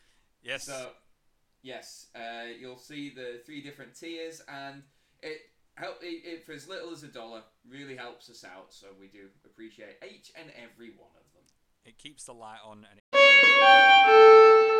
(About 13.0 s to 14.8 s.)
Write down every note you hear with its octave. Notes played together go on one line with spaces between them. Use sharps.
C#5
G5
A4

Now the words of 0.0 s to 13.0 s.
yes. So, yes, uh, you'll see the three different tiers, and it help it, it for as little as a dollar really helps us out. So we do appreciate each and every one of them. It keeps the light on, and